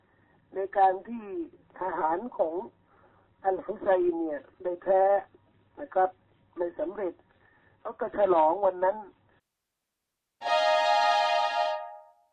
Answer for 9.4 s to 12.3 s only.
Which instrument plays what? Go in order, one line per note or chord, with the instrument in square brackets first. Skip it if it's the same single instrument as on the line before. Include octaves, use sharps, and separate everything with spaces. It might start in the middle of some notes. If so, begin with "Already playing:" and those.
[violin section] D#5 F5 G#5 A#5